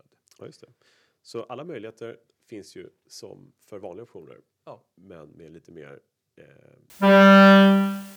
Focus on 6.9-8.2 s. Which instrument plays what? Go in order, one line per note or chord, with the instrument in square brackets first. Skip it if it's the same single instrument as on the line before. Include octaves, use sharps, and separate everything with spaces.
[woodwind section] G3